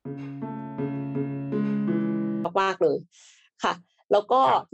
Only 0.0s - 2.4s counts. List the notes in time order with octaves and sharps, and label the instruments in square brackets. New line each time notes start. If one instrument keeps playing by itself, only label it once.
[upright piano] C#3
A3
C#3
C#3
G#3
E3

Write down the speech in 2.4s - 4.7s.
มาก ๆ เลยค่ะแล้วก็